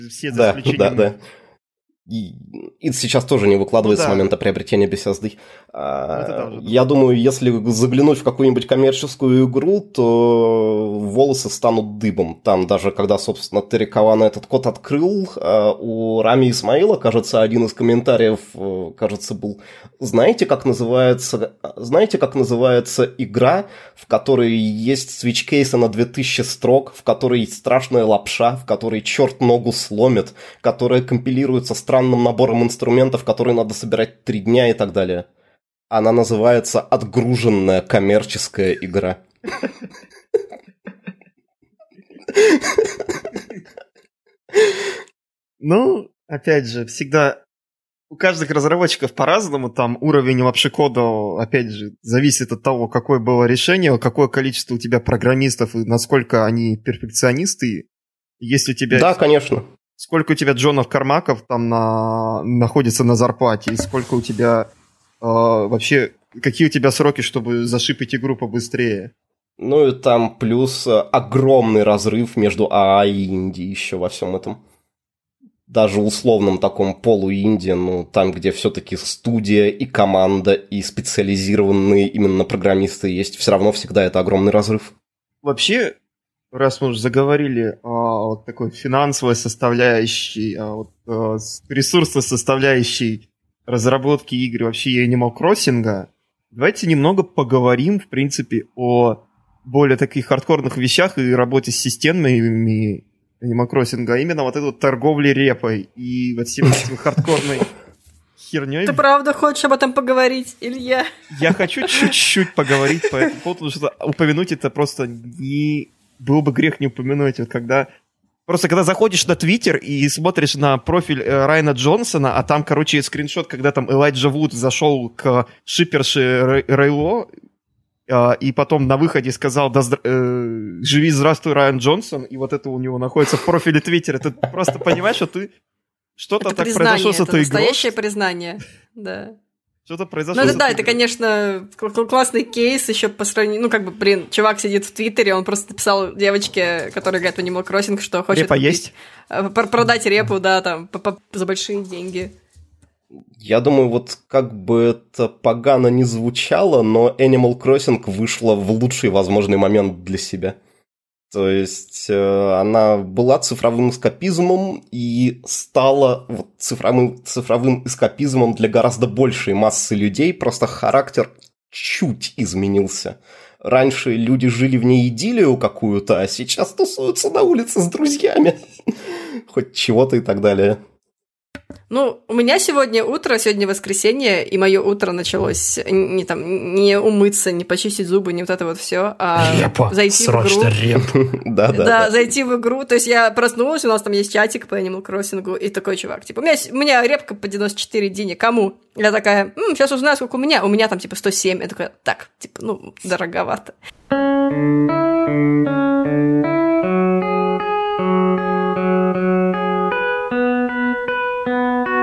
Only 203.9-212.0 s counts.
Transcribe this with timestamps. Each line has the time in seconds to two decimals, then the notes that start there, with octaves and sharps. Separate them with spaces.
204.12 C#4
204.51 D3
204.89 E4
205.27 D3
205.66 C#4
206.05 D3
206.44 E4
206.83 F#3
207.22 G#4
207.60 G#4
207.99 F#3
208.38 G#4
208.76 F#3
209.15 F#3
209.54 G#4
209.92 B4
210.31 B3
210.69 B4
211.08 B4
211.46 B3
211.86 F#4